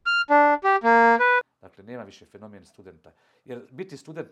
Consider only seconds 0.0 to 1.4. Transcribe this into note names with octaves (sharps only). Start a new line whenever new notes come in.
F6
D4
G4
A#3
B4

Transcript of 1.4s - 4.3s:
Dakle, nema više fenomen studenta. Jer biti student